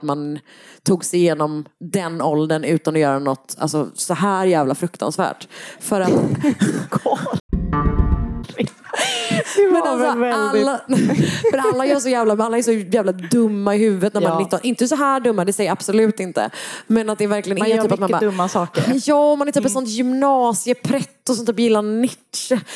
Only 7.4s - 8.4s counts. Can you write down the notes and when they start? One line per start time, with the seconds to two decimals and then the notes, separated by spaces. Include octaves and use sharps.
7.53 F3
7.72 D3
7.85 D#3
7.99 A#3
8.12 A#3